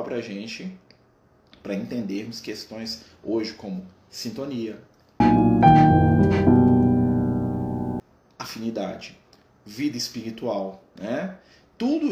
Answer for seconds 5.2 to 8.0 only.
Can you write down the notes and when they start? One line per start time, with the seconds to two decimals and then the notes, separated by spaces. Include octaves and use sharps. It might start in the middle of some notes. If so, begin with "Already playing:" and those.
Already playing: B1 A#2 G#5
5.36 A#2
5.63 D#3 G5
5.90 F#1
6.19 G3
6.47 B2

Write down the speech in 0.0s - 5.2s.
para a gente, para entendermos questões hoje como sintonia,